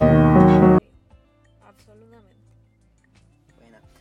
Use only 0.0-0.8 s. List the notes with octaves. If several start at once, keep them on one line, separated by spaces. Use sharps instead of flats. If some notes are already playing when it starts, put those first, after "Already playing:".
Already playing: D#2 B2 D#5
D#3
F#3
F#3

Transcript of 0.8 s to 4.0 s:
dio, absolutamente. Buena.